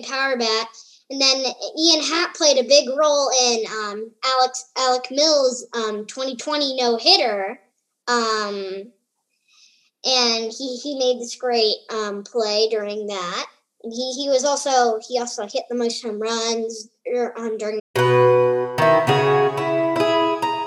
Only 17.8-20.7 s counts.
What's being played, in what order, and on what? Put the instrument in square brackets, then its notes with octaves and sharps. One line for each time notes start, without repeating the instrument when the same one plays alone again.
[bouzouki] B2 B4
D#3 E4
C#3 F#4 G#4
E4
E4 G#4
A#5